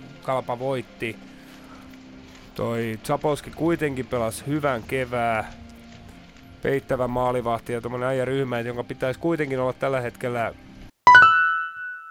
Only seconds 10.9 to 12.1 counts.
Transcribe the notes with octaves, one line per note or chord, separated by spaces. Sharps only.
B5
F#6
E6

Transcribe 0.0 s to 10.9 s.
Kalpa voitti. Toi Zapolski kuitenkin pelasi hyvän kevää, peittävä maalivahti ja tuommoinen äijäryhmä, jonka pitäisi kuitenkin olla tällä hetkellä